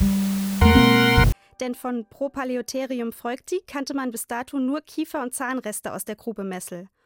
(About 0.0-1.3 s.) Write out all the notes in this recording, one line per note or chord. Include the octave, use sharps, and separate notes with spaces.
G3
E2 A3 A#4 F#5 C6
B1 B2 G#3 A#3 C4
F#1 B2 D#3